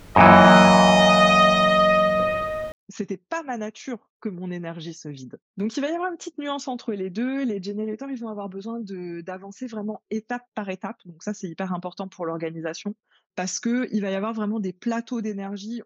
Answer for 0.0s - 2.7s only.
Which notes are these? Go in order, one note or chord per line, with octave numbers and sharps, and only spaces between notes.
F#2 A#2 E3 D#5